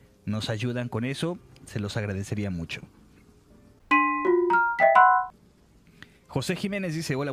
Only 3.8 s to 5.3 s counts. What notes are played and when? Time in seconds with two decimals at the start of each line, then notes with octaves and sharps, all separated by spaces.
3.91 D4 C6 B6 D#7
4.25 F4 F#4
4.50 A#5 F6
4.79 D#5 E5 G5 B6
4.95 F#5 B5 C6 E6 F#6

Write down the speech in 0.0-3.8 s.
nos ayudan con eso, se los agradecería mucho.